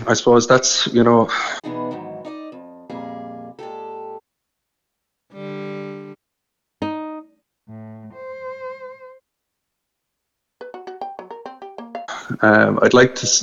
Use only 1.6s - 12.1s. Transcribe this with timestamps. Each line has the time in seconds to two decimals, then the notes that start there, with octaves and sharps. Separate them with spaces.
1.64 B2 E3 B3 D4 D#4 G#4
1.91 E2 G#2 D#3 E3 F#3
2.25 D#4 D5 D#5
2.52 F2
2.89 F2 A#2 G3 A#3 G#4
3.59 A#2 G#3 G4 A4
5.33 D3 G3
6.82 D#4
7.68 A2
8.14 C5
10.61 B4
10.74 F#4
10.87 F#4
11.01 G5
11.19 F#3
11.30 A#4
11.46 C4
11.62 G4
11.78 A#3
11.95 F5